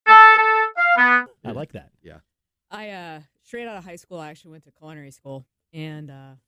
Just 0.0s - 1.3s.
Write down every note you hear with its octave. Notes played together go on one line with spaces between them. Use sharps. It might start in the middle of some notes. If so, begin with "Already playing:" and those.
A4
A4
F5
B3